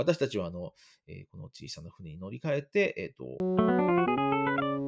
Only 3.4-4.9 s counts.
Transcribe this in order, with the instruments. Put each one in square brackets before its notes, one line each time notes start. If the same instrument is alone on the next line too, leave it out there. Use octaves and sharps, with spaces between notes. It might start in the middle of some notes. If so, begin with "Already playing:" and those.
Already playing: [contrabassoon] F#3
[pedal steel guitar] A3
B3
D4
[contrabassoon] F3 [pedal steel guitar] F4
[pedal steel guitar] F#4
[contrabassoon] B2 [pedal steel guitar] G#4
[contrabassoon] C#3 [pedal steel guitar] G#4
[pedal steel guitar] A4
B4
F5
D5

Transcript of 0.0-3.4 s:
私たちはあの、えー、この小さな船に乗り換えて、えっ、ー、と、